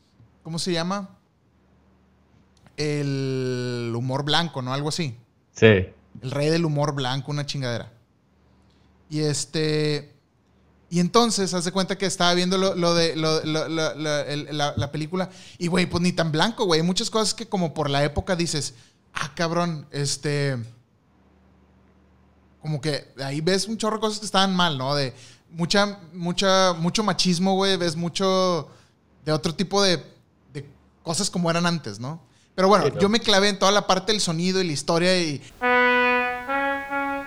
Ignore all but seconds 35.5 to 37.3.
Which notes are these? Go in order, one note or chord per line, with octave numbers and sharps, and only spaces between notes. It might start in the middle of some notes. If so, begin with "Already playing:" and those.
B3
C#4
C#4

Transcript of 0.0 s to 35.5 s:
¿Cómo se llama? El humor blanco, ¿no? Algo así. Sí. El rey del humor blanco, una chingadera. Y este. Y entonces, hace cuenta que estaba viendo lo, de la, película. Y, güey, pues ni tan blanco, güey. Hay muchas cosas que, como por la época, dices, ah, cabrón, este. Como que ahí ves un chorro de cosas que estaban mal, ¿no? De mucha, mucha, mucho machismo, güey. Ves mucho de otro tipo de, de, cosas como eran antes, ¿no? Pero bueno, yo me clavé en toda la parte del sonido y la historia y,